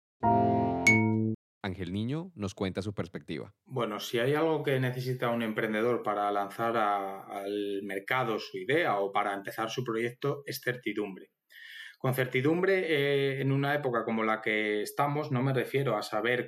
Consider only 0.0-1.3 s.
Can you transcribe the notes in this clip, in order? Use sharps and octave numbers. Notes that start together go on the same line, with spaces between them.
F2 A2 C3 F5 A#5
A2 C#7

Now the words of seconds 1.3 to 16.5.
Ángel Niño nos cuenta su perspectiva. Bueno, si hay algo que necesita un emprendedor para lanzar al mercado su idea o para empezar su proyecto es certidumbre. Con certidumbre, eh, en una época como la que estamos, no me refiero a saber